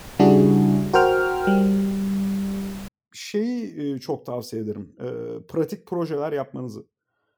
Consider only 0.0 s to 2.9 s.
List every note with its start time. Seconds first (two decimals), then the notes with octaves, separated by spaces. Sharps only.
0.19 C#3 G3 D4 E4 F#4 G#4
0.93 F#4 A#4 C5 G5 F6
1.47 G3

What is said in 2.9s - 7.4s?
şeyi çok tavsiye ederim. E, pratik projeler yapmanızı.